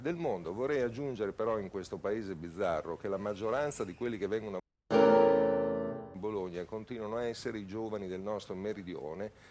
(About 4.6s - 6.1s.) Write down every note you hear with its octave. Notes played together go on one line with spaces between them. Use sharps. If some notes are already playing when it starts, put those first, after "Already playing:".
E2 C3 A3 C#4 G4 A#4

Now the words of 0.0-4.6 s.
del mondo. Vorrei aggiungere però in questo paese bizzarro che la maggioranza di quelli che vengono a